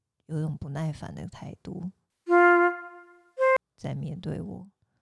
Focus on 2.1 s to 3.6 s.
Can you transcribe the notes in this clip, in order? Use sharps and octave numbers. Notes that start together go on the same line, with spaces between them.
F4
C5